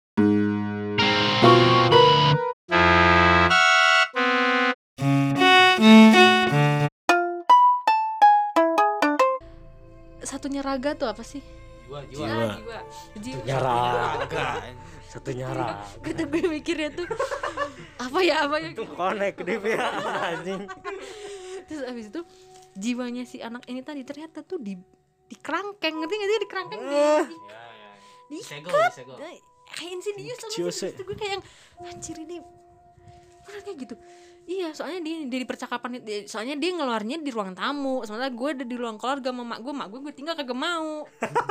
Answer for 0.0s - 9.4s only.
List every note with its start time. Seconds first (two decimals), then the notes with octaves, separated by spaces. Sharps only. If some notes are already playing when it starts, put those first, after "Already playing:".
0.17 G#2
1.00 C4 A#4
1.42 B2 F4 C#6
1.92 D2 A#4 B4 B5
2.71 F2 F3 E4
3.50 E5 F#5 C#6 F6
4.15 B3 C4
5.00 C#3
5.39 F#4
5.81 A3
6.17 F#4
6.51 D3
7.09 F4
7.50 B5
7.87 A5
8.22 G#5
8.56 E4
8.78 G#4
9.02 D4
9.19 C5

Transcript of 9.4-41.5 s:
satunya raga tuh apa sih Jiwa, Jiwa. Ah, jiwa jiwa Nyaraga. Satu nyara. kata gue mikirnya tuh apa ya apa ya Itu connect di pihak anjing. terus abis itu jiwanya si anak ini tadi ternyata tuh di di kerangkeng ngerti nggak sih? Di kerangkeng di, Ya, di, ya. diikat. Nah, kayak insidious sama sih? Gue kayak yang anjir ini Mana kayak gitu Iya soalnya dia dari percakapan Soalnya dia ngeluarnya di ruang tamu. Sementara gue ada di ruang keluarga sama mak gue Mak gue gue tinggal kagak mau.